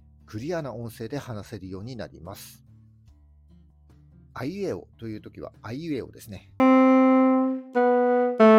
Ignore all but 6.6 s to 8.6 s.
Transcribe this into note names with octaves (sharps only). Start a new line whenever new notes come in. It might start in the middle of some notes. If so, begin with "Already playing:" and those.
Already playing: C4
B3
A3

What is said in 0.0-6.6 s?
クリアな音声で話せるようになります。あいえおというときは、あいえおですね。